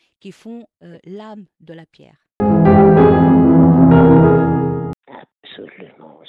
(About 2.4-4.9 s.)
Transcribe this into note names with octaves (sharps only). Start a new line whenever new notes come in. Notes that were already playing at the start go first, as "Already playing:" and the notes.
Already playing: G#2 G#4
E3
G#2 G4
E3
F2 G#4
E3
F2
E3
E2
C3 E3
E2 A#4
C3 E3
G#4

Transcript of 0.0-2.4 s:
qui font euh, l'âme de la pierre.